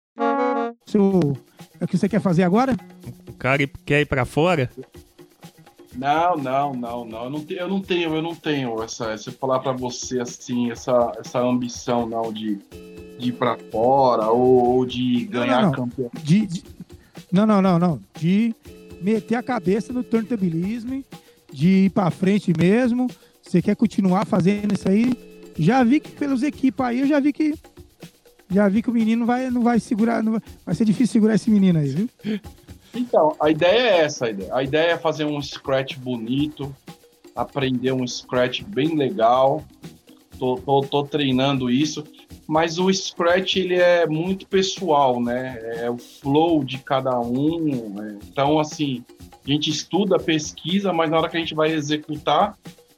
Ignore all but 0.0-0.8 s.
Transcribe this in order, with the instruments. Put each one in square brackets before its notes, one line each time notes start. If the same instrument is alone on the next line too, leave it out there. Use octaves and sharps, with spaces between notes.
[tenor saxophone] A#3 [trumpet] C#4
[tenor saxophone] B3
A#3